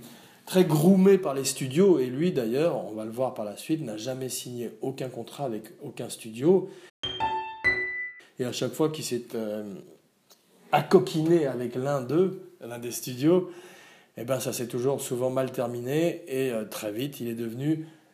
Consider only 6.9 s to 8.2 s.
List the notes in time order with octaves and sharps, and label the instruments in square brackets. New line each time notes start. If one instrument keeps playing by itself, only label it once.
[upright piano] G7
A5
B6